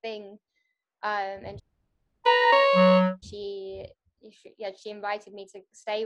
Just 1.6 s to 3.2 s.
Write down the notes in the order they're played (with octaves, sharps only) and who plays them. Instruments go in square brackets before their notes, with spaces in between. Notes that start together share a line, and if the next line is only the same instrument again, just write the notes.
[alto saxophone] B4 [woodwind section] A#5
[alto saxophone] C#5
[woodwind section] F#3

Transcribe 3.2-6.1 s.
she yeah she invited me to stay